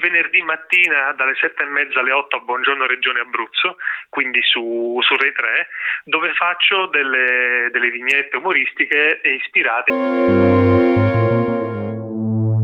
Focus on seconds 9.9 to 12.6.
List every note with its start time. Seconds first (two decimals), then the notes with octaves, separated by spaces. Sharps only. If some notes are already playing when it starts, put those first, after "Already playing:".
Already playing: C4 F4 A#4 C#5
10.28 G2
10.96 G#2
11.14 A2
11.31 A#2
11.48 A#2
11.61 A2
11.74 G#2
11.88 A2